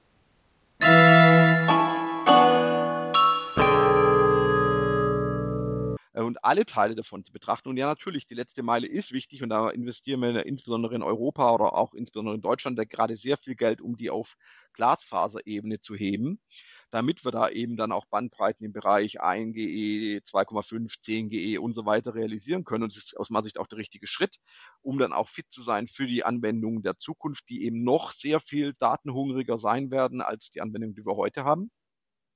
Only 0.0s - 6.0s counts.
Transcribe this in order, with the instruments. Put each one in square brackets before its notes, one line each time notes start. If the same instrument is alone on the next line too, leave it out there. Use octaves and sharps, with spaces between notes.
[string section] E3 [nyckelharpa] E5 F5 [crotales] A6
[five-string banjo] E4 G#5 A5 [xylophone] C#6
[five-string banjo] E3 B3 D4 [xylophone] F#5 C#6 F#7
[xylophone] C#6 E6 F7
[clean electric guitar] B1 D3 G5 [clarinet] G#4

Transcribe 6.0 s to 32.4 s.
äh, und alle Teile davon zu betrachten. Und ja, natürlich, die letzte Meile ist wichtig und da investieren wir insbesondere in Europa oder auch insbesondere in Deutschland da gerade sehr viel Geld, um die auf Glasfaserebene zu heben, damit wir da eben dann auch Bandbreiten im Bereich 1GE, 2,5, 10GE und so weiter realisieren können. Und es ist aus meiner Sicht auch der richtige Schritt, um dann auch fit zu sein für die Anwendungen der Zukunft, die eben noch sehr viel datenhungriger sein werden als die Anwendungen, die wir heute haben.